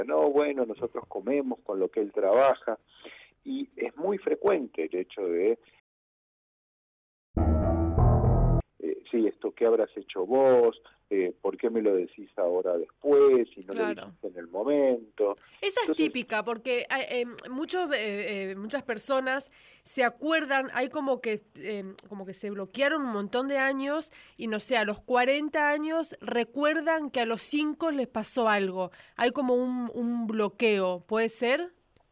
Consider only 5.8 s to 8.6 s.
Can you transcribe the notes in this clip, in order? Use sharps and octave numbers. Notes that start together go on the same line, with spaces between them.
D#2
E2
D#1
E1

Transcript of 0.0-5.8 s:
No, bueno, nosotros comemos con lo que él trabaja y es muy frecuente el hecho de,